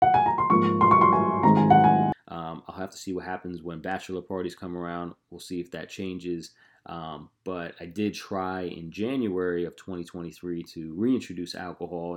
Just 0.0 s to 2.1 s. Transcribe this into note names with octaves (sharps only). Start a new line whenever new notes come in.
F#5
G#5
A#5
C6
G#2 F3 A#3 C#6
C6
C#6
C6
G#5
G#2 D#3 G#3 C4 A#5
G#5
F#5
G#5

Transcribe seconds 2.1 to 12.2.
Um, I'll have to see what happens when bachelor parties come around. We'll see if that changes. Um, but I did try in January of 2023 to reintroduce alcohol.